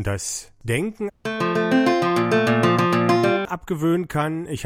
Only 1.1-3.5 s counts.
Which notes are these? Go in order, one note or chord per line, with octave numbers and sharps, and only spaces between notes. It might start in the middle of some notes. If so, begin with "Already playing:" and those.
A3
F3
A3
C4
F4
F3
A#2
A3
A#2
F3
F3
A#2
F4
G3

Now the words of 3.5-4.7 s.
abgewöhnen kann. Ich